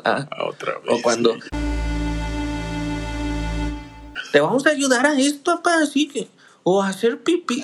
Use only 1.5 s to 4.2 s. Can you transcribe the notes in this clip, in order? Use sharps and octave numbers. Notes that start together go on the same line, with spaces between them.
A1 D4